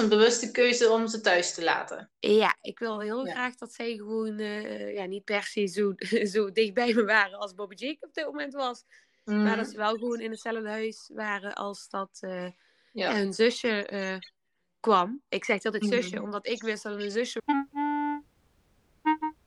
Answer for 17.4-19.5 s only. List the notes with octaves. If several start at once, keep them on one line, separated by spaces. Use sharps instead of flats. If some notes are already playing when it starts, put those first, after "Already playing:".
D4
C#4
D4
D#4
D#4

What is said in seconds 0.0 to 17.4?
een bewuste keuze om ze thuis te laten. Ja, ik wil heel graag dat zij gewoon uh, ja, niet per se zo, zo dicht bij me waren als Bobby Jake op dit moment was. Maar mhm. dat ze wel gewoon in hetzelfde huis waren als dat uh, ja. hun zusje uh, kwam. Ik zeg altijd mm zusje, omdat ik wist dat het een zusje